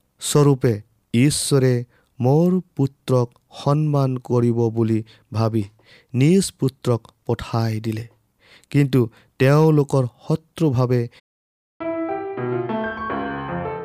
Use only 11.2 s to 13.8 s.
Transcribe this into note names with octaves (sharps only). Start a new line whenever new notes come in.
E4
G4
B2
F4
A3
G6
C#6
C#2
F2
A4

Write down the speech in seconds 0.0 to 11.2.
স্বৰূপে ঈশ্বৰে মোৰ পুত্ৰক সন্মান কৰিব বুলি ভাবি নিজ পুত্ৰক পঠাই দিলে। কিন্তু তেওঁলোকৰ শত্ৰুভাৱে